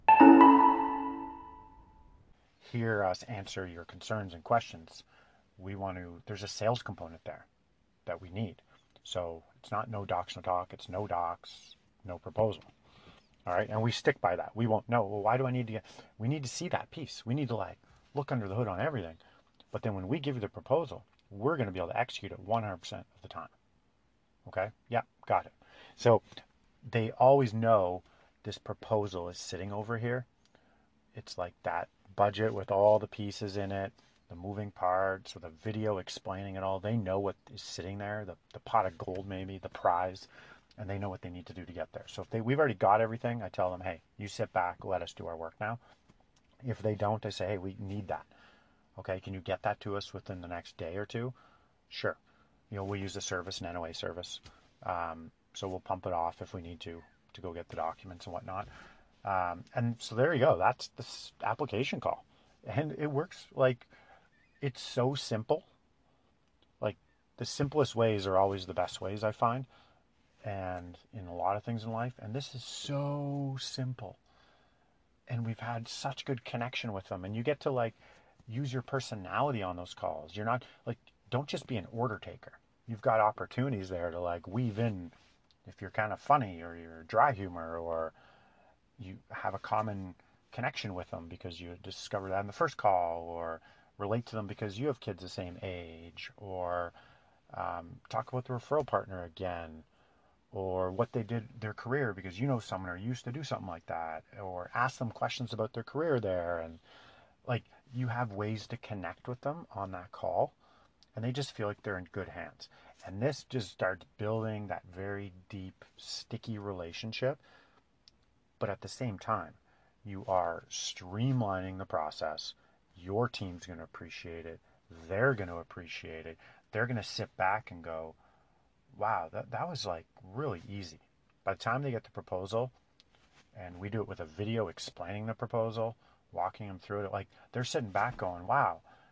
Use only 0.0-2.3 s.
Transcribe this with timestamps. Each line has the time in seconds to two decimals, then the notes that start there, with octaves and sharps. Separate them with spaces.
0.09 A5
0.20 C#4 E4 A4 A#5
0.41 B5
0.60 A5